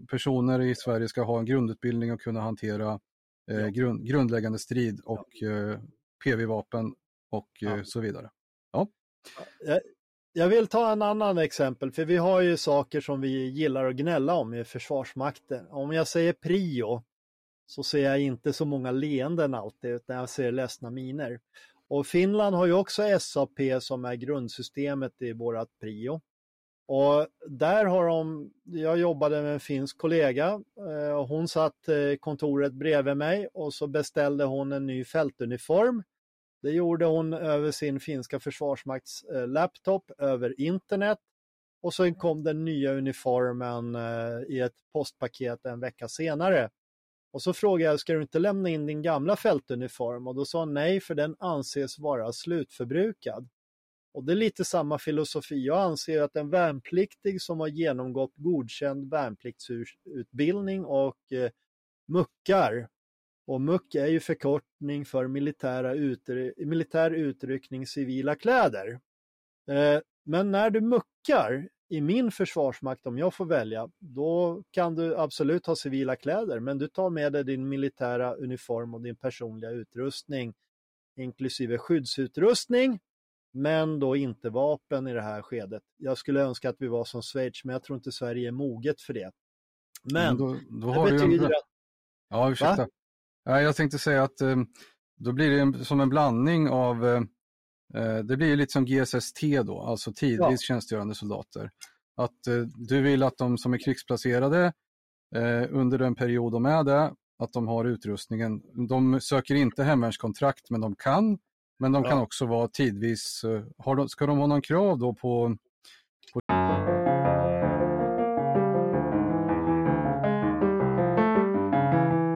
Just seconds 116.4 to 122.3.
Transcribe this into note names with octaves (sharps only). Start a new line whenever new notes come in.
F#2
G1
F3
C#3
F2
F3
D2
F3
A#3
A#3
C#3
G3
F3
D2
G#2
E3
E2
E3
D2
C#3
G#3
D#2
G3
C2
F3
A3
G3
G2
C#3
E3
E3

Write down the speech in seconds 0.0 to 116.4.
Personer i Sverige ska ha en grundutbildning och kunna hantera ja. grund, grundläggande strid och PV-vapen och så vidare. Ja. Jag vill ta en annan exempel, för vi har ju saker som vi gillar att gnälla om i Försvarsmakten. Om jag säger prio så ser jag inte så många leenden alltid, utan jag ser ledsna miner. Och Finland har ju också SAP som är grundsystemet i vårat prio. Och där har de, jag jobbade med en finsk kollega eh, och hon satt i kontoret bredvid mig och så beställde hon en ny fältuniform det gjorde hon över sin finska försvarsmakts eh, laptop över internet. Och sen kom den nya uniformen i ett postpaket en vecka senare. Och så frågade jag, ska du inte lämna in din gamla fältuniform? Och då sa hon nej, för den anses vara slutförbrukad. Och det är lite samma filosofi. Jag anser att en värnpliktig som har genomgått godkänd värnpliktsutbildning och eh, muckar och muck är ju förkortning för militära utry militär utryckning civila kläder. Eh, men när du muckar i min försvarsmakt, om jag får välja, då kan du absolut ha civila kläder, men du tar med dig din militära uniform och din personliga utrustning, inklusive skyddsutrustning, men då inte vapen i det här skedet. Jag skulle önska att vi var som Schweiz, men jag tror inte Sverige är moget för det. Men, men då, då det betyder en... att... Ja, ursäkta. Va? Jag tänkte säga att eh, då blir det som en blandning av, eh, eh, det blir lite som GSST då, alltså tidvis ja. tjänstgörande soldater. Att du vill att de som är krigsplacerade under den period de är det, att de har utrustningen. De söker inte hemvärnskontrakt men de kan. Men de ja. kan också vara tidvis, har de, ska de ha någon krav då på, på